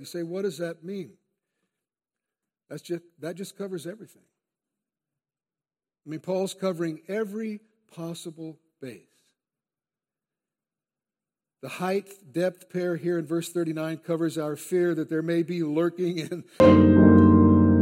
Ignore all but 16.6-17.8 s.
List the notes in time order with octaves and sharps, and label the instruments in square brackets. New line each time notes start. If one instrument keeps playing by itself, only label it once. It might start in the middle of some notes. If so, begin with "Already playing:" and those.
Already playing: [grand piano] F#2 D3 G3 A#3 D#4 [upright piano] C5
[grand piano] F#2 D3 G3 A#3 D#4